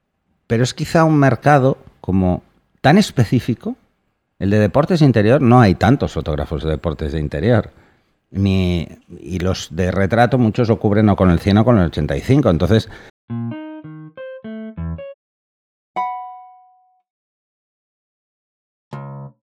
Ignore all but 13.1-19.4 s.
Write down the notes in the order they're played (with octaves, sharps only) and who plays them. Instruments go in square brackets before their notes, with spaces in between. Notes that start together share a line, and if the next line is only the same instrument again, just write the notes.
[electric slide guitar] A#2
D#4
D#3
C5
A3
E2
C#5
[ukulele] F#5 B5
[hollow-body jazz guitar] C#2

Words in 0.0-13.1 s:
pero es quizá un mercado como tan específico. El de deportes de interior no hay tantos fotógrafos de deportes de interior. Ni, y los de retrato muchos lo cubren o con el 100 o con el 85. Entonces,